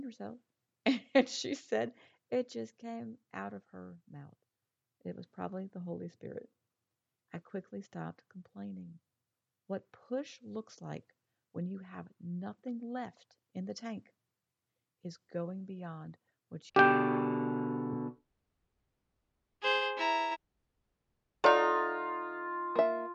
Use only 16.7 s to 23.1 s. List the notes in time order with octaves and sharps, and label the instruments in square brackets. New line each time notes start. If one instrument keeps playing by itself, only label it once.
[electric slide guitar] B2 D3 [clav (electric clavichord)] G4 G5
[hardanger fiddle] G#4 C5
E4 A#5
[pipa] F#3 D#4 [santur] F4 [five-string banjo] A4 D5 E5
[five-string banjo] A#3 E5